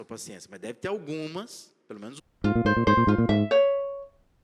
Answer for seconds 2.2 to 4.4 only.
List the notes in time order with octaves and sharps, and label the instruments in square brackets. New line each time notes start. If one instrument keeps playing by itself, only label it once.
[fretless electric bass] G#2 [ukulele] F4
[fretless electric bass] A#2
[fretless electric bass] G#2 [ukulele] C5
[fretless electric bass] A#2
[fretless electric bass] G#2 [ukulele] C5
[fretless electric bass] A#2
[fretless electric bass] G#2 [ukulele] F4
[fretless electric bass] A#2
[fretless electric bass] G#2 [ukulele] E5
[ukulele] C#5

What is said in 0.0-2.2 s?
sua paciência, mas deve ter algumas, pelo menos